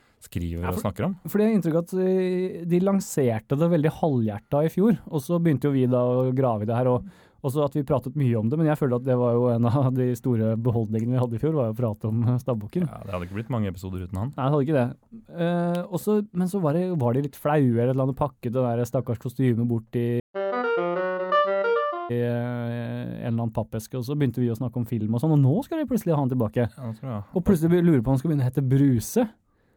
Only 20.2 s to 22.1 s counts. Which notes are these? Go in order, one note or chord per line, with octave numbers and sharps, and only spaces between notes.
G3
B3
A#4
F3
F#3
F#3
D5
G3
A#4
D5
F4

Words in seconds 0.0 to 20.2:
skriver Ja, for- og snakker om? For det er inntrykk at eh, de lanserte det veldig halvhjerta i fjor, og så begynte jo vi da å grave i det her. og også at vi pratet mye om det, men jeg føler at det var jo en av de store beholdningene vi hadde i fjor, var å prate om stabbukken. Ja, Det hadde ikke blitt mange episoder uten han. Nei, det hadde ikke det. Eh, også, men så var, det, var de litt flaue eller et eller annet pakket det der stakkars kostymet bort i